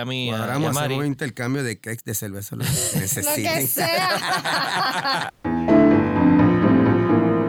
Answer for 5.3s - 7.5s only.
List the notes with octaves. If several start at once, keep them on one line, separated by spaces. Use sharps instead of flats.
E2
D3 A3 E4
G1
F2 D3
A#1
A2 G3 C4
A#1
A2 E3 A#3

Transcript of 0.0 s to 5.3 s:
mí. a- a Cuadramos, Mari. hacemos un intercambio de cakes de cerveza. Lo que Lo que sea.